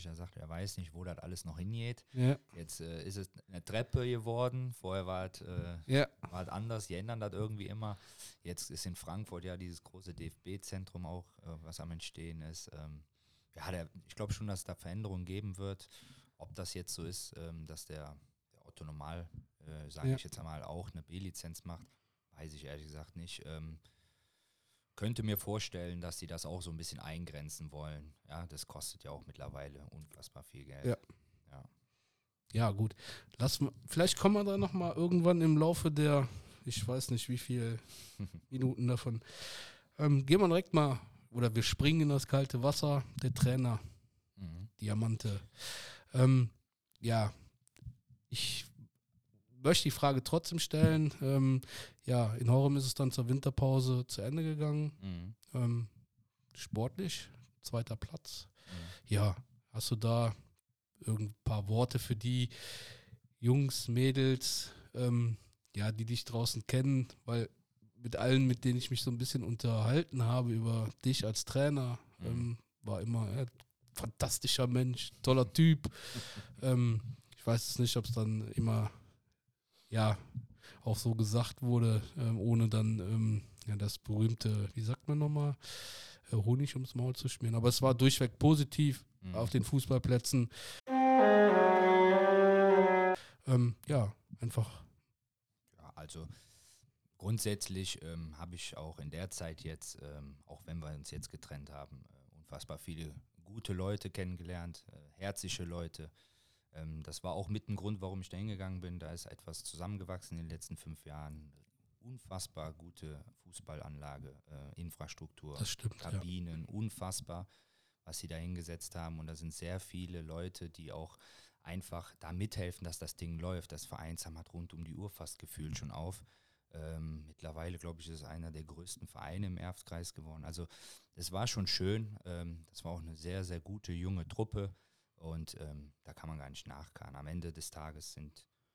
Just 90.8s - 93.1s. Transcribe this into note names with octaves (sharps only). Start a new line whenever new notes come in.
C4
G#3
F#3
F#3
G3
F#3